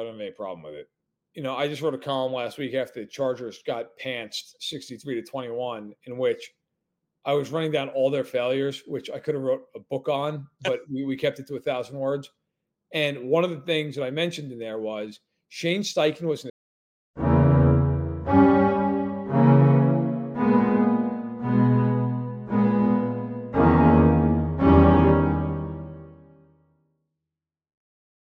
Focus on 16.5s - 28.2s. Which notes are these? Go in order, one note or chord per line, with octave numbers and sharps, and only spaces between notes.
E2 C#3 E3 A#3
G2 G3 C#4
C#3 E3 A#3 C#4
A#2 G#3 B3
B2 G#3 B3
A#2 G#3 B3
E2 D#3 A#3 C#4
E2 D#3 G3 C#4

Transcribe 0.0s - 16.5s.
I don't have any problem with it. You know, I just wrote a column last week after the Chargers got pantsed 63 to 21, in which I was running down all their failures, which I could have wrote a book on, but we, we kept it to a thousand words. And one of the things that I mentioned in there was Shane Steichen was an